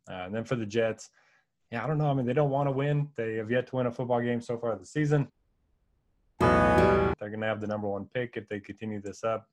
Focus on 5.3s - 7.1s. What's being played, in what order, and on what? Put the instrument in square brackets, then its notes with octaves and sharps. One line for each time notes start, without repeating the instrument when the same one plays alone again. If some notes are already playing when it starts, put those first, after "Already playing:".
[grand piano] B1 E2 A2 [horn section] B3 D#5 G#5 [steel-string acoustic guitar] F#4
[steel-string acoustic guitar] G3 F#4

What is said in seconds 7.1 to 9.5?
They're going to have the number one pick if they continue this up.